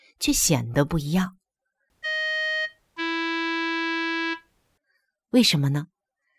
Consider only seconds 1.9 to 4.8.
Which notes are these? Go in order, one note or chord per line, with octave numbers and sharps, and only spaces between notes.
D#5
E4